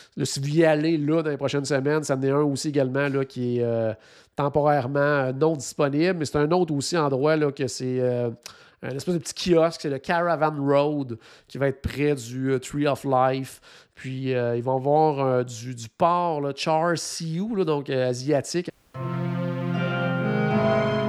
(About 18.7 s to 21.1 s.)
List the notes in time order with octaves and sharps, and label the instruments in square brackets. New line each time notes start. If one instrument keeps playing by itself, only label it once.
[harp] C3 [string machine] F3
[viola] G3 C4 [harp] F5
[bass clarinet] D#3 [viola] G#3
[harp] G#1 [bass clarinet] A3 [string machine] C6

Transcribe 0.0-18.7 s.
si vous y allez là dans les prochaines semaines, ça en est un aussi également là, qui est euh, temporairement non disponible, mais c'est un autre aussi endroit là, que c'est un espèce de petit kiosque, c'est le Caravan Road qui va être près du Tree of Life. Puis euh, ils vont avoir euh, du, du, porc, là, char siu, donc euh, asiatique,